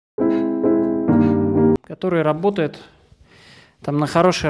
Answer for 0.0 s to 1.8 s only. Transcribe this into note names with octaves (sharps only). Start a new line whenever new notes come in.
G#3 C4 E4
G#3 C4 E4
G2 D#3 G3 A#3
D#3 G3 A#3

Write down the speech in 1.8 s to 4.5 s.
который работает там на хорошей